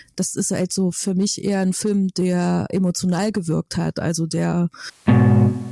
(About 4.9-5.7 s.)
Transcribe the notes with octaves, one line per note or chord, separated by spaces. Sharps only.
G#2 B2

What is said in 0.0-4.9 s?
das ist halt so für mich eher ein Film, der emotional gewirkt hat, also der,